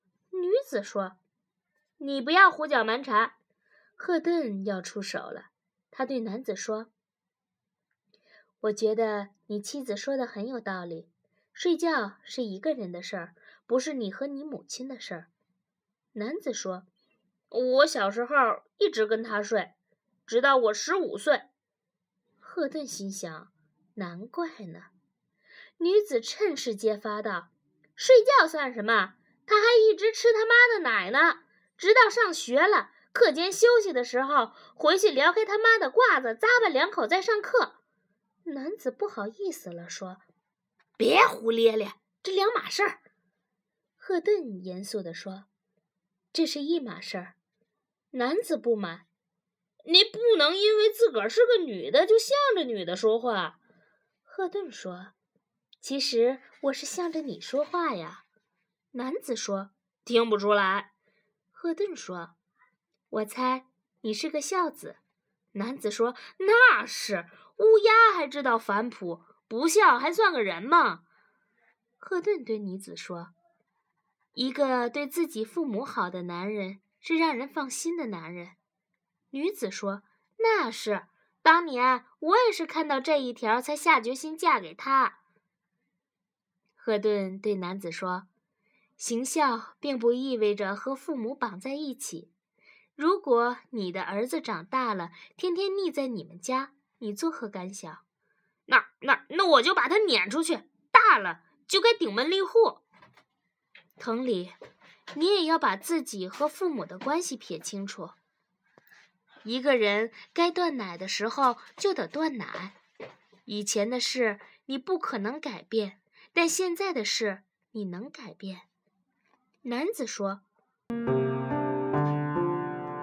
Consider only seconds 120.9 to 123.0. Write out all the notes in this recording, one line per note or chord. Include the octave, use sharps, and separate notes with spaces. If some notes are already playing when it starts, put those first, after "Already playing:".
Already playing: A#3
C3
D4
D3
F3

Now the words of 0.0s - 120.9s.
女子说：“你不要胡搅蛮缠。”赫顿要出手了，他对男子说：“我觉得你妻子说的很有道理，睡觉是一个人的事儿。”不是你和你母亲的事儿，男子说：“我小时候一直跟他睡，直到我十五岁。”赫顿心想：“难怪呢。”女子趁势揭发道：“睡觉算什么？他还一直吃他妈的奶呢，直到上学了，课间休息的时候回去撩开他妈的褂子，咂巴两口再上课。”男子不好意思了，说：“别胡咧咧，这两码事儿。”赫顿严肃地说：“这是一码事儿。”男子不满：“你不能因为自个儿是个女的就向着女的说话。”赫顿说：“其实我是向着你说话呀。”男子说：“听不出来。”赫顿说：“我猜你是个孝子。”男子说：“那是乌鸦还知道反哺，不孝还算个人吗？”赫顿对女子说。一个对自己父母好的男人是让人放心的男人。女子说：“那是当年我也是看到这一条才下决心嫁给他。”赫顿对男子说：“行孝并不意味着和父母绑在一起。如果你的儿子长大了，天天腻在你们家，你作何感想？”“那那那我就把他撵出去。大了就该顶门立户。”同理，你也要把自己和父母的关系撇清楚。一个人该断奶的时候就得断奶。以前的事你不可能改变，但现在的事你能改变。男子说